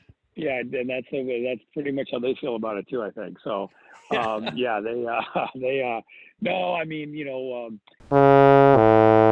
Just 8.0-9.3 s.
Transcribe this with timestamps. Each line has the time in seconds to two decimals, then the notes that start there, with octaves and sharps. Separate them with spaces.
8.13 C#3
8.76 A2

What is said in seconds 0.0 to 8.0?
Yeah, and that's that's pretty much how they feel about it too. I think so. Um, yeah, they uh, they uh, no, I mean you know, um,